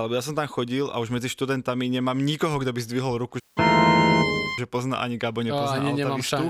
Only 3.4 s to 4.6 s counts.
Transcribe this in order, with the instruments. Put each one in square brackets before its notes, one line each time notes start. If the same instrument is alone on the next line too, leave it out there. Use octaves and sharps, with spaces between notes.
[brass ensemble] G1 D#2 G#3 [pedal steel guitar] E3 A3 F4 [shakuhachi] A#5 [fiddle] C6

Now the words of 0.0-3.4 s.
lebo ja som tam chodil a už medzi študentami nemám nikoho, kto by zdvihol ruku,